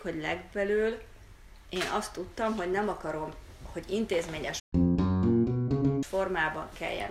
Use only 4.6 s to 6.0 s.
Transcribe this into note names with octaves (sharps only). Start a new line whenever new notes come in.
F2
F#2
A#2
B2
C#3
C#3